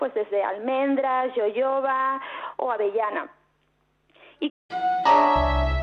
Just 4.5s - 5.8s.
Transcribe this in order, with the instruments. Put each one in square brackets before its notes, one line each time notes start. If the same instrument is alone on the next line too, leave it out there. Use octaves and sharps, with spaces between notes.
[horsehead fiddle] F#5
[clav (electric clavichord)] D4 G#4 C#5 [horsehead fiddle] E5 [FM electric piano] A#5
[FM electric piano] C2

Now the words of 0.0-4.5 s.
pues desde almendras, yoyoba o avellana y